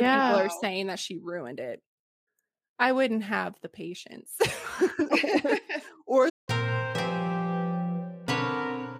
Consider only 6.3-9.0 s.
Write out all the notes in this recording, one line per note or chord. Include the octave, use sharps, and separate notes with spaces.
A#2 C4 A#4 C5
F3 G3 C4 G4 B4 C#5 E5 G#5
B2 D3 C4 A#4 B4 C#5 A5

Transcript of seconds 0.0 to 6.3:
yeah. people are saying that she ruined it. I wouldn't have the patience or